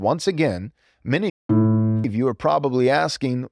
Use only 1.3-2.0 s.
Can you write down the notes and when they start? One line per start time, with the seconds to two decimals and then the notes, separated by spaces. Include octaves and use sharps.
1.49 A2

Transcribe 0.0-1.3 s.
once again, many